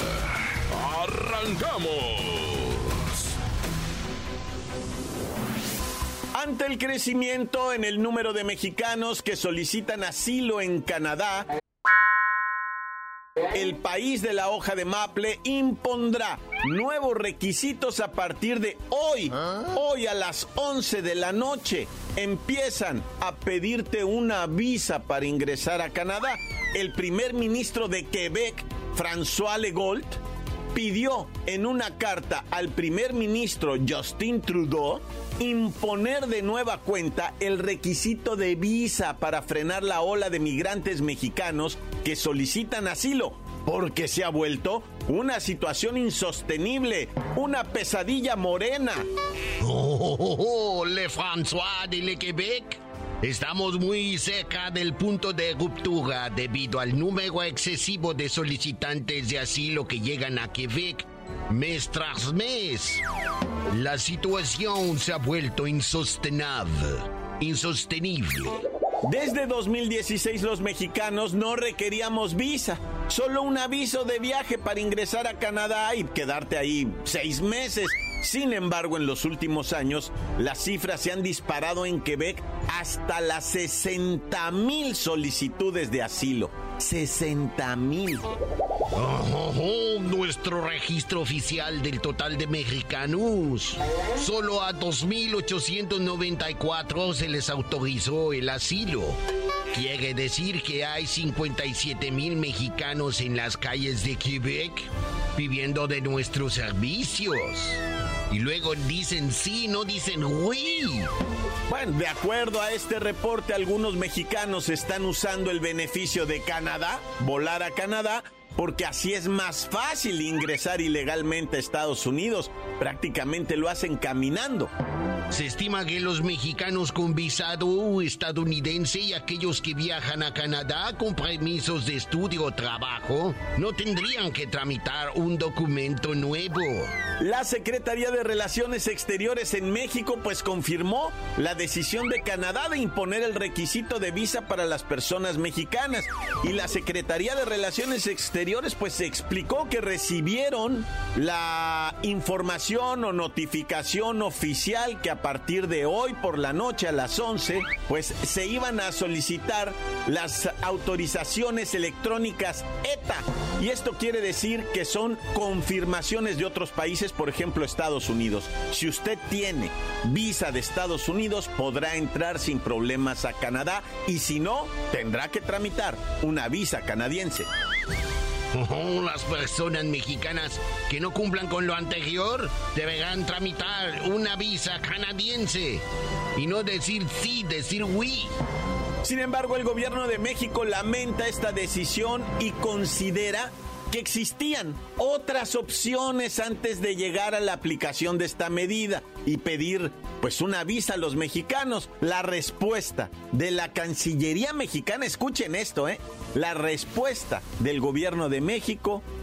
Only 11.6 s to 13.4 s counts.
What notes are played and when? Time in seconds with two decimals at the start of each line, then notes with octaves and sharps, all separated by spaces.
11.85 C6 E6 F#6 G#6 A#6 C#7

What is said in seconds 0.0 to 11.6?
¡Arrancamos! Ante el crecimiento en el número de mexicanos que solicitan asilo en Canadá,